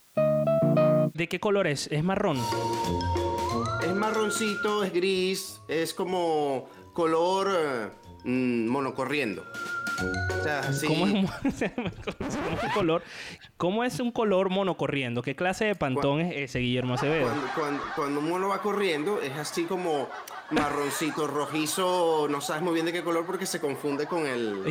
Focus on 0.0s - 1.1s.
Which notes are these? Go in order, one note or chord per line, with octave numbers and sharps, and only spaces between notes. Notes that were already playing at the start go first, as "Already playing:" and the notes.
D2 D#5
E5
D3 F3 A#3
D#5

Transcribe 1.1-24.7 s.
de qué color es? ¿Es marrón? Es marroncito, es gris, es como color eh, mm, monocorriendo. O sea, así. ¿Cómo es, un- cómo es un color? ¿Cómo es un color monocorriendo? ¿Qué clase de pantón es ese, Guillermo Acevedo? Cuando, cuando- cuando un mono va corriendo, es así como marroncito, rojizo, no sabes muy bien de qué color porque se confunde con el.